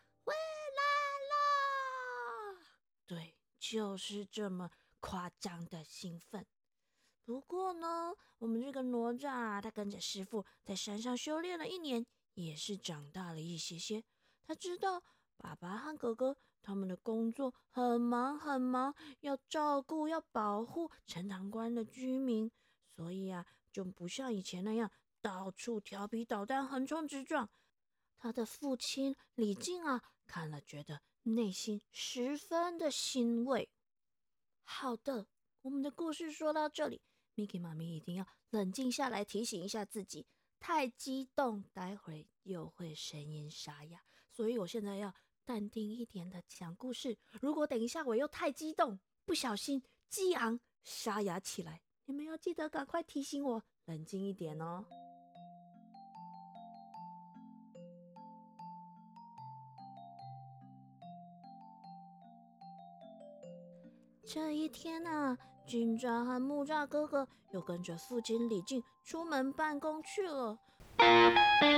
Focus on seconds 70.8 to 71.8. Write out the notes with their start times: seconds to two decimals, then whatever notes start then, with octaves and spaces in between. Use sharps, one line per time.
71.00 F4 A#4
71.36 G#5
71.62 D4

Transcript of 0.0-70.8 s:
回来了。对，就是这么夸张的兴奋。不过呢，我们这个哪吒，他跟着师傅在山上修炼了一年，也是长大了一些些。他知道。爸爸和哥哥他们的工作很忙很忙，要照顾要保护陈塘关的居民，所以啊，就不像以前那样到处调皮捣蛋、横冲直撞。他的父亲李靖啊，看了觉得内心十分的欣慰。好的，我们的故事说到这里，Miki 妈咪一定要冷静下来，提醒一下自己，太激动，待会又会声音沙哑，所以我现在要。淡定一点的讲故事。如果等一下我又太激动，不小心激昂沙哑起来，你们要记得赶快提醒我，冷静一点哦。这一天啊，金吒和木吒哥哥又跟着父亲李靖出门办公去了。